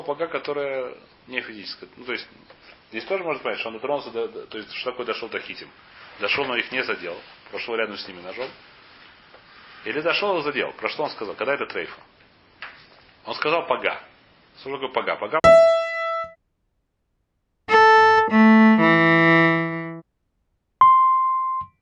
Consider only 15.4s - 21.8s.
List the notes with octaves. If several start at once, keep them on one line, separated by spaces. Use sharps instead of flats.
E5
A4
A3
E3
C6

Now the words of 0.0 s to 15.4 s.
пага, которое не физическое. Ну, то есть, здесь тоже можно понять, что он дотронулся до, до- то есть, что такое дошел до хитим. Дошел, но их не задел. Прошел рядом с ними ножом. Или дошел и задел. Про что он сказал? Когда это трейфа? Он сказал пага. Что такое пага? Пага